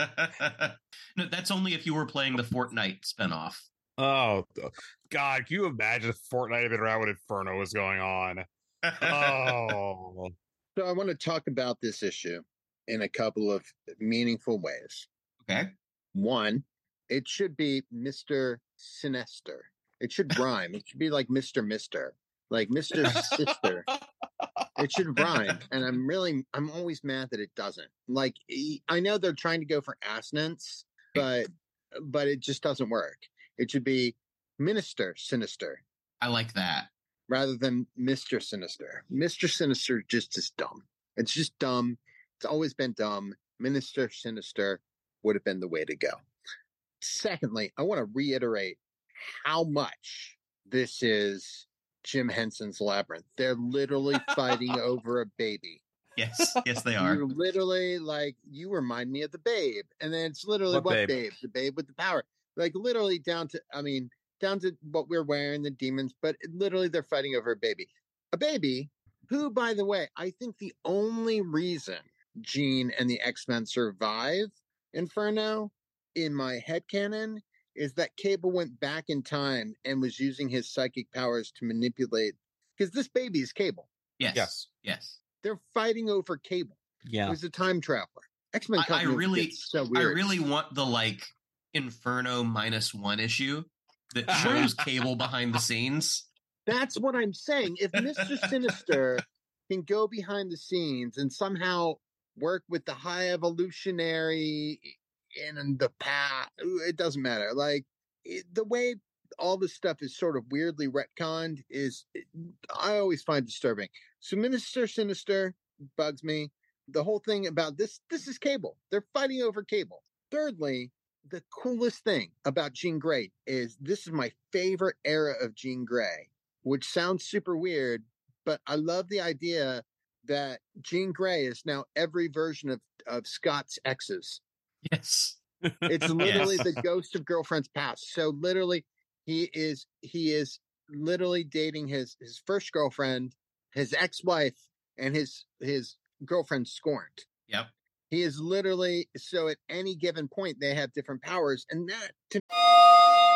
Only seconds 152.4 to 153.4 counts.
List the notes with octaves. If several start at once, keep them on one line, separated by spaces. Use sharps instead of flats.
F5 D#6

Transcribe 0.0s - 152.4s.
no, that's only if you were playing the Fortnite spinoff. Oh God! Can you imagine if Fortnite had been around when Inferno was going on? Oh, So I want to talk about this issue in a couple of meaningful ways. Okay. One, it should be Mr. Sinister. It should rhyme. It should be like Mr. Mister, like Mr. Sister. It should rhyme. And I'm really, I'm always mad that it doesn't. Like, I know they're trying to go for assonance, but, but it just doesn't work. It should be Minister Sinister I like that. Rather than Mr. Sinister. Mr. Sinister just is dumb. It's just dumb. It's always been dumb. Minister Sinister would have been the way to go. Secondly, I want to reiterate how much this is Jim Henson's Labyrinth. They're literally fighting over a baby. Yes, yes, they are. You're literally like, you remind me of the babe. And then it's literally What what, babe? babe? The babe with the power. Like literally down to, I mean, down to what we're wearing, the demons, but literally they're fighting over a baby. A baby who, by the way, I think the only reason Jean and the X-Men survive Inferno in my head canon is that Cable went back in time and was using his psychic powers to manipulate because this baby is Cable. Yes. Yes. Yes. They're fighting over Cable. yeah. Who's a time traveler. X Men I- I really- gets so I really want the like Inferno minus one issue that shows Cable behind the scenes. That's what I'm saying. If Mister Sinister can go behind the scenes and somehow work with the high evolutionary in the past, it doesn't matter. Like it, the way all this stuff is sort of weirdly retconned is I always find disturbing. So Minister Sinister bugs me. The whole thing about this this is Cable. They're fighting over Cable. Thirdly, the coolest thing about Jean Grey is this is my favorite era of Jean Grey, which sounds super weird, but I love the idea that Jean Grey is now every version of, of Scott's exes. Yes. It's literally Yes. the ghost of girlfriend's past. So literally, he is he is literally dating his his first girlfriend, his ex wife, and his his girlfriend scorned. Yep. He is literally so at any given point they have different powers, and that to